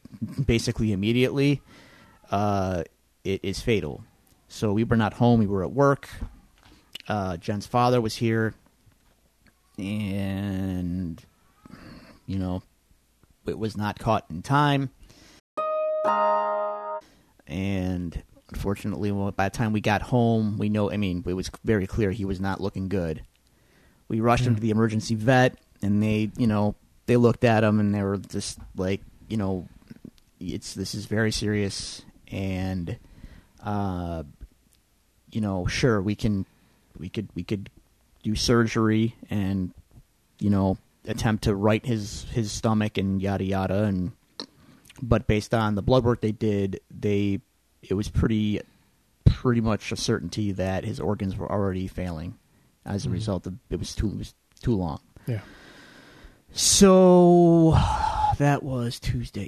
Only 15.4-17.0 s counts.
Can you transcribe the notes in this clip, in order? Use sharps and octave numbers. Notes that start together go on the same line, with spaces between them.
D#5
G#3 F5 A#5